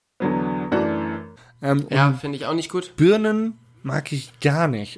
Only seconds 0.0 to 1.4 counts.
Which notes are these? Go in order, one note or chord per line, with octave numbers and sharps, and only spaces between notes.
E2 D3 F#3 B3
F#2 E3 A3 D4 F#4